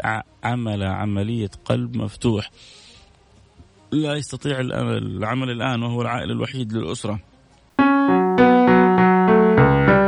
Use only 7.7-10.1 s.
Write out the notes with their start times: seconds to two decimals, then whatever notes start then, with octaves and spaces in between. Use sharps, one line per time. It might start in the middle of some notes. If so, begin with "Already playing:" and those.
7.79 C#4
8.08 F#3
8.38 B3
8.67 F#3
8.98 F#3
9.28 A3
9.57 C#2
9.88 G3